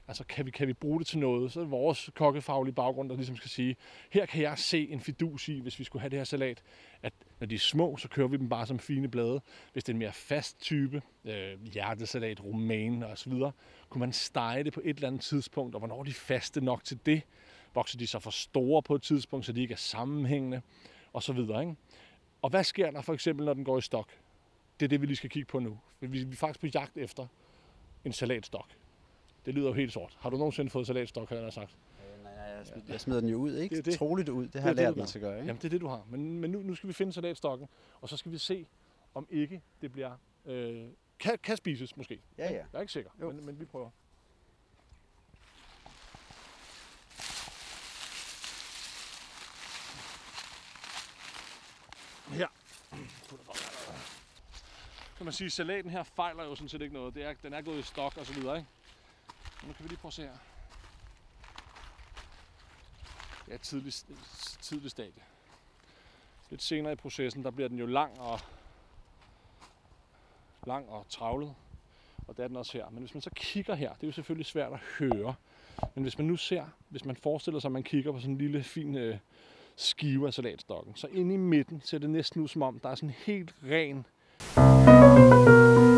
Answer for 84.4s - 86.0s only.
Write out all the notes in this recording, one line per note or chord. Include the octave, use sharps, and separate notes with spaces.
C2
B3 D#5
C#5
B2 C5
B4
B2 A#4
B3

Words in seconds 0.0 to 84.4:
Altså, kan vi, kan vi bruge det til noget? Så er det vores kokkefaglige baggrund, der ligesom skal sige, her kan jeg se en fidus i, hvis vi skulle have det her salat, at når de er små, så kører vi dem bare som fine blade. Hvis det er en mere fast type, øh, hjertesalat, romaine og så videre, kunne man stege det på et eller andet tidspunkt, og hvornår er de faste nok til det? Vokser de så for store på et tidspunkt, så de ikke er sammenhængende? Og så videre, ikke? Og hvad sker der for eksempel, når den går i stok? Det er det, vi lige skal kigge på nu. Vi er faktisk på jagt efter en salatstok. Det lyder jo helt sort. Har du nogensinde fået salatstok, har jeg sagt? Øh, nej, nej, jeg, smider, jeg smider den jo ud, ikke? Det, det. Troligt ud. Det har det jeg lært mig til at gøre, ikke? Jamen, det er det, du har. Men, men nu, nu skal vi finde salatstokken, og så skal vi se, om ikke det bliver... Øh, kan, kan spises måske. Ja, ja. Jeg er ikke sikker, men, men vi prøver. Her kan man sige, salaten her fejler jo sådan set ikke noget. Det er, den er gået i stok og så videre, ikke? Men nu kan vi lige prøve at se her. Ja, tidlig, tidlig stadie. Lidt senere i processen, der bliver den jo lang og, lang og travlet. Og det er den også her. Men hvis man så kigger her, det er jo selvfølgelig svært at høre. Men hvis man nu ser, hvis man forestiller sig, at man kigger på sådan en lille fin øh, skive af salatstokken, så inde i midten ser det næsten ud som om, der er sådan en helt ren